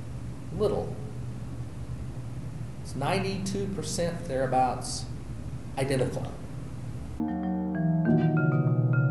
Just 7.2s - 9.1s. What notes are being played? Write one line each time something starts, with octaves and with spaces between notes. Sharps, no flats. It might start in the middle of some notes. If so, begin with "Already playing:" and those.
Already playing: D#2 D#3 A#3
F#3
F#3
E3
A#2 D#3 A#3 D#4 F#4
D#3
C#3
B2
B2
C#3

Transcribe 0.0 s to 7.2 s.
little. It's 92% thereabouts identical.